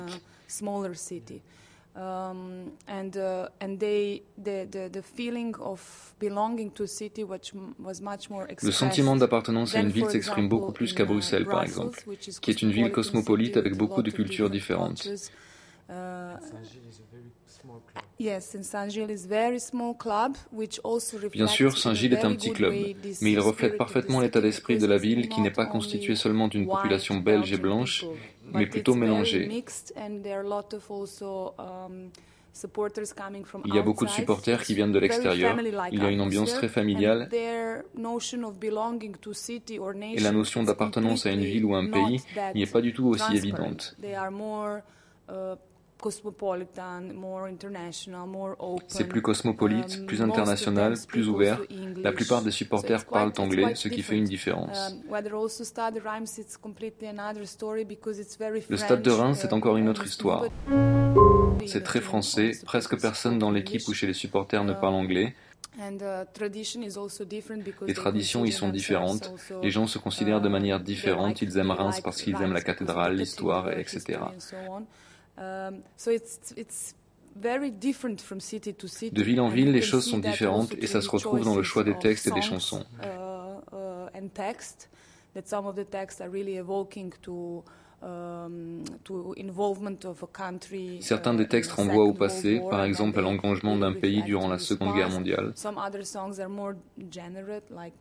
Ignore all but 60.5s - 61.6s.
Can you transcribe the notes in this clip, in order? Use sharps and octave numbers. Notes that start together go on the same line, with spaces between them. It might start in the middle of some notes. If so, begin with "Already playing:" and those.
A#2 C#4
C2 F2 G4 G#4 C6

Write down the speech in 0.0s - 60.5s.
a smaller city. Um, and uh, and they the, the the feeling of belonging to a city which m- was much more Le sentiment d'appartenance à une ville s'exprime beaucoup plus qu'à uh, Bruxelles, par exemple, qui est une ville cosmopolite avec beaucoup de cultures différentes. Cultures. Uh, Yes, and Saint-Gilles is very small club, which also Bien sûr, Saint-Gilles est un very petit club, mais il reflète spirit of the parfaitement city l'état d'esprit de la ville qui n'est pas not constituée only seulement d'une population belge et Belgian blanche, mais but plutôt mélangée. um, Il y a beaucoup de supporters qui viennent de l'extérieur. Il y a une ambiance très familiale. and their notion of belonging to city or Et nation la notion is d'appartenance à une ville ou à un pays n'y est pas du tout aussi évidente. They are more cosmopolitan, more international, more open. C'est plus cosmopolite, Um, plus international, plus ouvert. La plupart des supporters parlent anglais, ce qui fait une différence. Um, Le stade de Reims, c'est uh, encore une autre histoire.